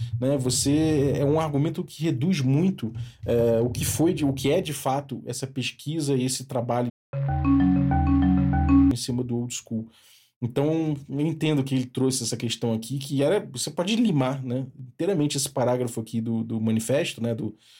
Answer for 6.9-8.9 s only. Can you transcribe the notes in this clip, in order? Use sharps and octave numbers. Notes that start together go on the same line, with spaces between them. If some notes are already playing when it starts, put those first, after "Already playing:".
C#3
D#2
C#4
F#3
C#3
D#2
C#4
F#3
C#3
D#2
C#4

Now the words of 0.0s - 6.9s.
né? Você é um argumento que reduz muito é, o que foi, de, o que é de fato essa pesquisa e esse trabalho